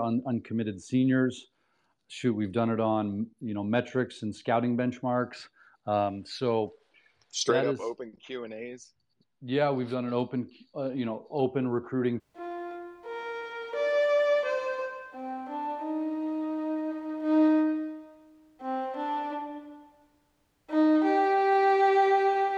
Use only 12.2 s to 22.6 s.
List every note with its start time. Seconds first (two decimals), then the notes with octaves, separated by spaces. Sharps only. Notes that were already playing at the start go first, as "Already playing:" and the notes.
12.36 F4
13.06 A#4
13.75 D5
14.45 C5
15.14 C4
15.49 D4
15.83 D#4
17.22 D#4
18.61 C4
18.96 D4
20.70 D#4
21.04 G4